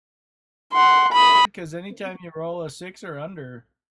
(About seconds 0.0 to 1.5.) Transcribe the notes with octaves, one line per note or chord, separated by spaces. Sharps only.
F#5 C6
B5 D#6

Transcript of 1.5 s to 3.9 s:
Because anytime you roll a six or under,